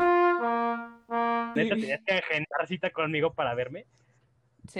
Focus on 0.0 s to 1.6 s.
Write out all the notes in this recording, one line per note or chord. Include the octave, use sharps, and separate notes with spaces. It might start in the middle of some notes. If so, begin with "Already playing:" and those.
Already playing: F4
A#3
A#3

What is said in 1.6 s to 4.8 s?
Sí. neta, tenías que agendar cita conmigo para verme. Sí,